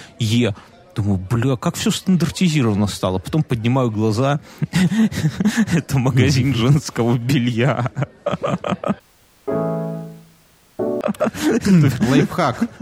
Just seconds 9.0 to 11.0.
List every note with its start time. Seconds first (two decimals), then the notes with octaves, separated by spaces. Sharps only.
9.48 E3 A3 C#4 E4 G#4
10.79 B2 A3 D4 F#4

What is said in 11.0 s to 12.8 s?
Лайфхак.